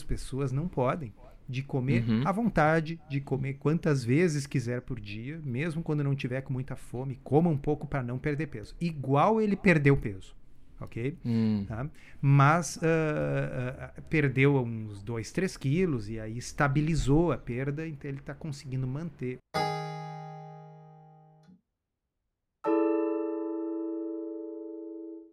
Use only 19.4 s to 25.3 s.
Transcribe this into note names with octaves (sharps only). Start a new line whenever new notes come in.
D#3 G#4
E4 G#4 A4 D5 A5 E6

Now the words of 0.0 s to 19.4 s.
pessoas não podem, de comer uhum. à vontade, de comer quantas vezes quiser por dia, mesmo quando não tiver com muita fome, coma um pouco para não perder peso. Igual ele perdeu peso ok? Hum. Tá? Mas uh, uh, perdeu uns 2, 3 quilos e aí estabilizou a perda, então ele está conseguindo manter